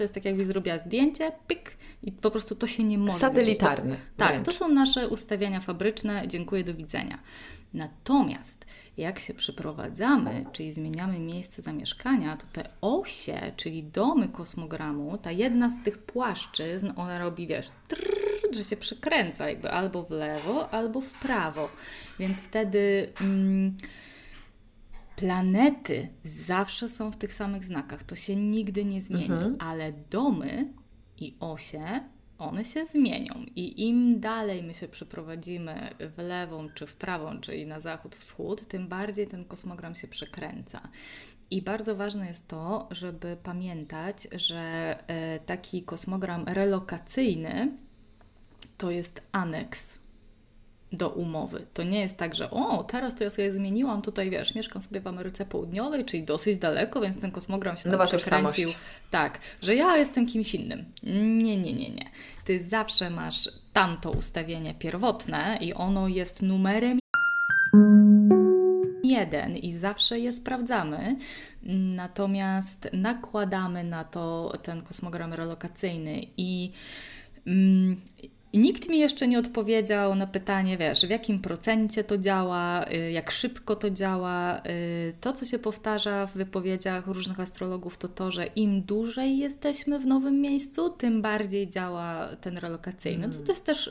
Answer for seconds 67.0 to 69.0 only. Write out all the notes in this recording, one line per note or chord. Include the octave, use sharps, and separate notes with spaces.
F6
G6
G#3
F#4